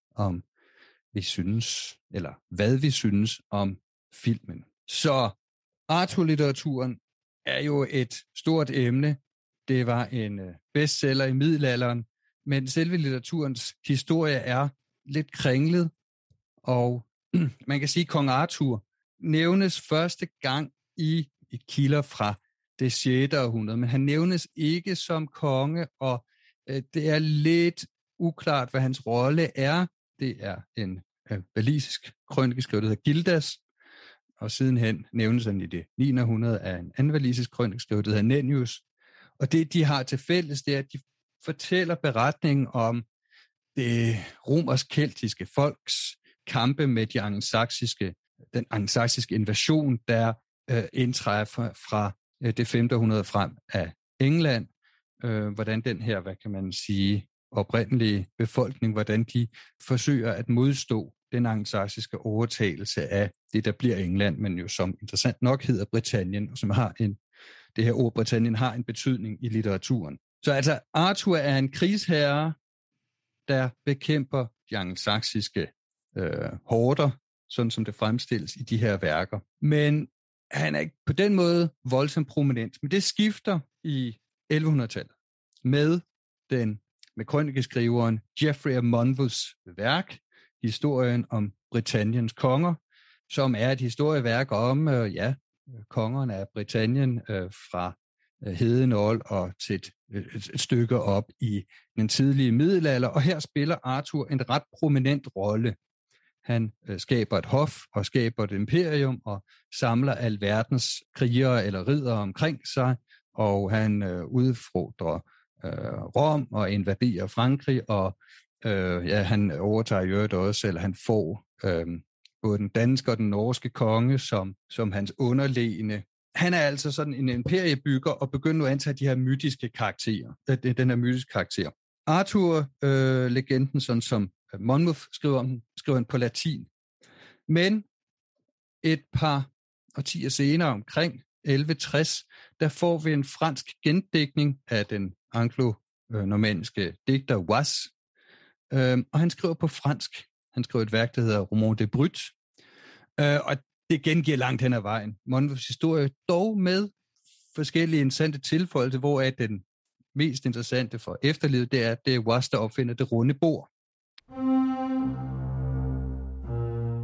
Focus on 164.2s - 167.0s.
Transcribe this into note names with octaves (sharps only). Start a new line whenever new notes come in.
C4
C2
A#2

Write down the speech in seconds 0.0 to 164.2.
om vi synes, eller hvad vi synes om filmen. Så Arthur-litteraturen er jo et stort emne. Det var en øh, bestseller i middelalderen, men selve litteraturens historie er lidt kringlet, og man kan sige, at kong Arthur nævnes første gang i, et kilder fra det 6. århundrede, men han nævnes ikke som konge, og øh, det er lidt uklart, hvad hans rolle er. Det er en øh, valisisk krønike skrevet, der hedder Gildas, og sidenhen nævnes han i det 900 af en anden valisisk krønike skrevet, der hedder Nennius. Og det, de har til fælles, det er, at de fortæller beretningen om det romersk-keltiske folks kampe med de angelsaksiske, den angelsaksiske invasion, der øh, indtræffer fra øh, det 500 frem af England. Øh, hvordan den her, hvad kan man sige, oprindelige befolkning, hvordan de forsøger at modstå den angelsaksiske overtagelse af det, der bliver England, men jo som interessant nok hedder Britannien, og som har en, det her ord Britannien har en betydning i litteraturen. Så altså, Arthur er en krigsherre, der bekæmper de angelsaksiske øh, hårder, sådan som det fremstilles i de her værker. Men han er ikke på den måde voldsomt prominent, men det skifter i 1100-tallet med den med krønikeskriveren Geoffrey af Monmouths værk, Historien om Britanniens konger, som er et historieværk om, øh, ja, kongerne af Britannien øh, fra øh, Hedenold og til et, øh, et, et stykke op i den tidlige middelalder. Og her spiller Arthur en ret prominent rolle. Han øh, skaber et hof og skaber et imperium og samler alverdens krigere eller ridere omkring sig, og han øh, udfordrer øh, Rom og invaderer Frankrig, og øh, ja, han overtager i øvrigt også, eller han får øh, både den danske og den norske konge som, som hans underlegne. Han er altså sådan en imperiebygger og begynder nu at antage de her mytiske karakterer, øh, den her mytiske karakter. Arthur-legenden, øh, sådan som øh, Monmouth skriver om skriver han på latin. Men et par årtier senere, omkring 1160, der får vi en fransk gendækning af den anglo-normandiske digter Was, øh, og han skriver på fransk. Han skriver et værk, der hedder Roman de Brut, øh, og det gengiver langt hen ad vejen. Monvos historie, dog med forskellige interessante tilføjelser, hvor er den mest interessante for efterlivet, det er, at det er Was, der opfinder det runde bord.